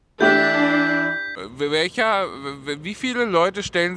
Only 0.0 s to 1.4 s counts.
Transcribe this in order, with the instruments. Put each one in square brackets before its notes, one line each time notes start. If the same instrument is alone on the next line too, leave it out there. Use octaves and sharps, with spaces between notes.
[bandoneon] E3 E4 [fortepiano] A3 G4 [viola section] D4 [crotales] G6 B6